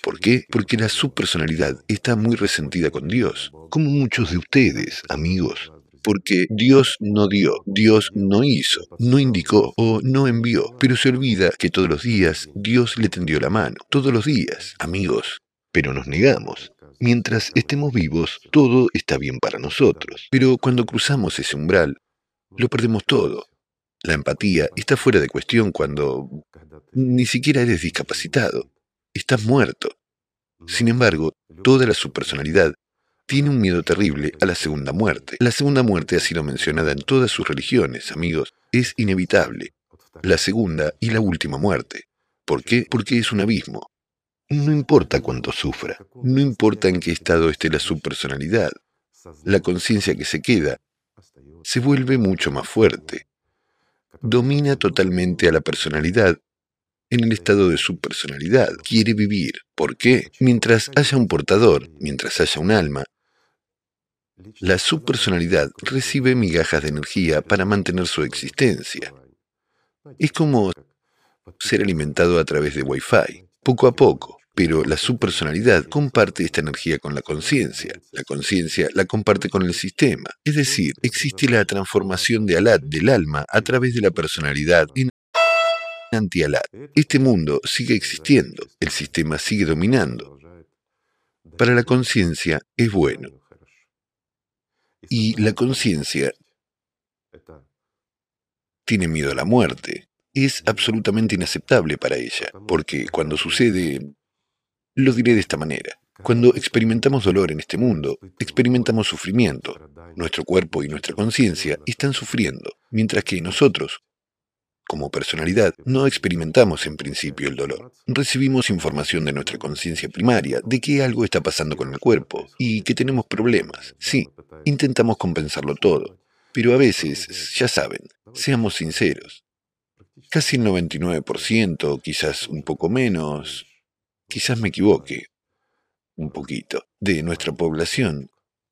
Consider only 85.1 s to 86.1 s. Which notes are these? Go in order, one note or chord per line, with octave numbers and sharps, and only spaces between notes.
E5